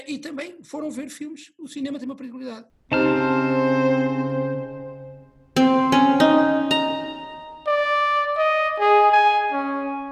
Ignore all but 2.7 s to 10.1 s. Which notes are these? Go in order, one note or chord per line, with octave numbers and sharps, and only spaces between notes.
C#3 C4 D#4 G4 C5 A5 F6
C4
C#4
D#4
A#5
D5
D#5
G#4
G#5
C#4